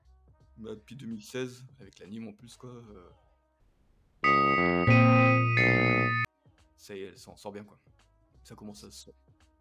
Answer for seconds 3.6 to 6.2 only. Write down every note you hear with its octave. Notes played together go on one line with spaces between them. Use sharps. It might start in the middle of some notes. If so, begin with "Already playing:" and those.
C#2 D#6 B6 C#7
F2
A#2 C4 B6 D#7
B1 A6 C7 C#7